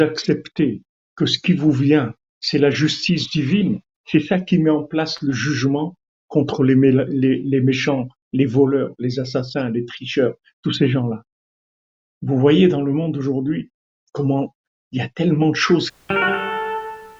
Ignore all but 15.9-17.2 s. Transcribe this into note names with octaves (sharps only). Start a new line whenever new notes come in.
G3
A#4
F#4
G3
A4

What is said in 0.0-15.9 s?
acceptez que ce qui vous vient, c'est la justice divine, c'est ça qui met en place le jugement contre les, les, méchants, les voleurs, les assassins, les tricheurs, tous ces gens-là. Vous voyez dans le monde aujourd'hui comment il y a tellement de choses